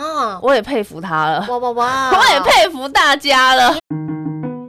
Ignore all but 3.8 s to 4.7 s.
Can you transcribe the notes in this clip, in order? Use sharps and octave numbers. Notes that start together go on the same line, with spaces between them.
D#3
D#3
D#3
B3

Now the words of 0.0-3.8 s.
好，我也佩服他了。哇哇哇， 我也佩服大家了一。